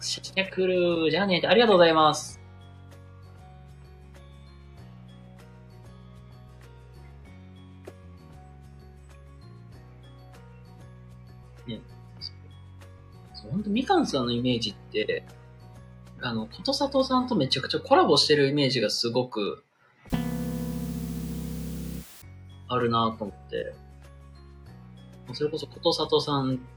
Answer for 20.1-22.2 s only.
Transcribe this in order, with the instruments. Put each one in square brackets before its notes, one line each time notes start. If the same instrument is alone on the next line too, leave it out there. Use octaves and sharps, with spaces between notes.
[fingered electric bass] C2 E3 A#3 B3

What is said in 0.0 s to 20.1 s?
してくる。じゃあね、ありがとうございます。ね、そう、ほんとみかんさんのイメージって、あの、ことさとさんとめちゃくちゃコラボしてるイメージがすごく